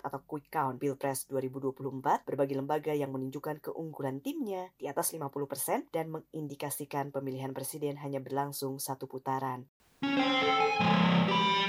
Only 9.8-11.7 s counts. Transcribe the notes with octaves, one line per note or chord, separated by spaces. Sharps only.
C#4
C5 G5
A4
G#5
F3 G#3
G4 B5